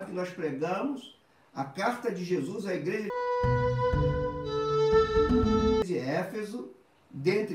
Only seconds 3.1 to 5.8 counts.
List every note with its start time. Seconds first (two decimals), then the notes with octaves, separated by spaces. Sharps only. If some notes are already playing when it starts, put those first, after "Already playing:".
Already playing: B4
3.43 B2
3.93 D3
4.43 A4
4.92 E3
5.16 D4
5.29 B3
5.43 A3 A4
5.59 B3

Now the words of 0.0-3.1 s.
que nós pregamos a carta de Jesus à igreja